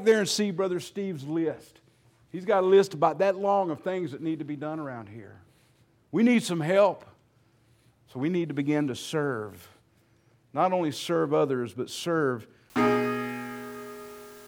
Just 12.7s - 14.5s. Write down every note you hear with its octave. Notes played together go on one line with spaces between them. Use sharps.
B2 D#4 G#4